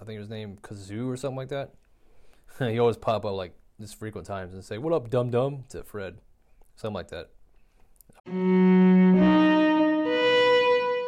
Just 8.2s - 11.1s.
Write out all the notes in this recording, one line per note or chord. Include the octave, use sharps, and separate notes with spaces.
F#3
D#4
B4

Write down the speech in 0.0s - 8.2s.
think his name Kazoo or something like that. he always pop up like this frequent times and say, "What up, dum dum?" to Fred, something like that. I